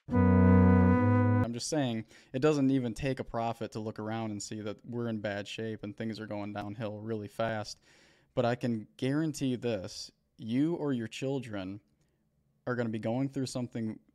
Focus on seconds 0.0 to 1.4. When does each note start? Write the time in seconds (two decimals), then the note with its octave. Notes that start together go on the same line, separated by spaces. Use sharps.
0.10 F#2 B3
0.98 G#2